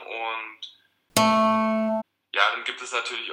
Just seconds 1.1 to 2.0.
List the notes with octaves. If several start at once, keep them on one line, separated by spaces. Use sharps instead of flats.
A3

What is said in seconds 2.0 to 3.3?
ja, dann gibt es natürlich